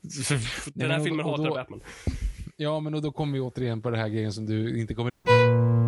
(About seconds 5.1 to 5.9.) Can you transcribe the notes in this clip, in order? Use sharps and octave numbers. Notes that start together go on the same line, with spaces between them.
A#2 B4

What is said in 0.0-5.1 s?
den här filmen hatar Batman. Ja, men och då kommer vi återigen på det här grejen som du inte kommer